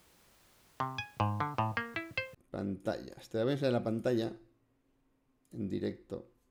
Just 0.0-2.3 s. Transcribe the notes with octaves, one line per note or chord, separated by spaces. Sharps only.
C3
G#5
G#2
D3
A2
A#3
E4
C5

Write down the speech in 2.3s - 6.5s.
pantalla. Te voy a enseñar la pantalla en directo.